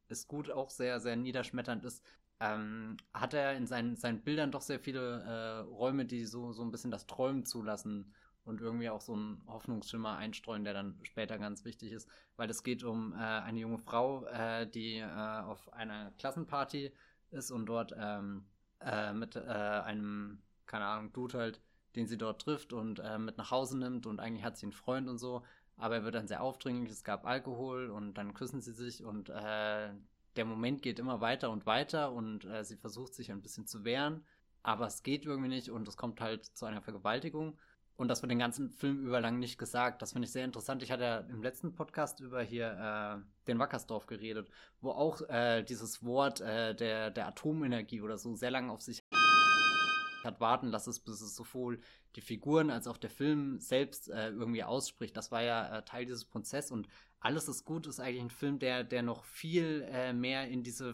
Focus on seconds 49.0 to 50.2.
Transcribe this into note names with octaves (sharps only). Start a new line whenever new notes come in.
D#6 G6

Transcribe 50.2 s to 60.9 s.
hat warten lassen, bis es sowohl die Figuren als auch der Film selbst äh, irgendwie ausspricht. Das war ja äh, Teil dieses Prozesses und alles ist gut ist eigentlich ein Film, der, der noch viel äh, mehr in diese